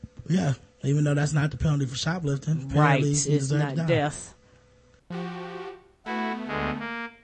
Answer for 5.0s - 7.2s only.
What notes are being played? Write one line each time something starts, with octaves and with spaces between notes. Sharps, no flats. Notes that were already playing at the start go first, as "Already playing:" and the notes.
F3 F#4 G4
A3 B3 E4 F#4
D2 G#3
A#3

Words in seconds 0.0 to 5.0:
Yeah. Even though that's not the penalty for shoplifting. Right. It's not death.